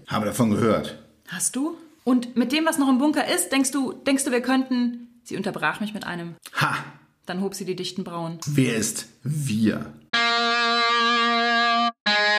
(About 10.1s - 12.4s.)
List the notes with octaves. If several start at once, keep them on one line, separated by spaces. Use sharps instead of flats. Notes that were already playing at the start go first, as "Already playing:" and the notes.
A#3
G#3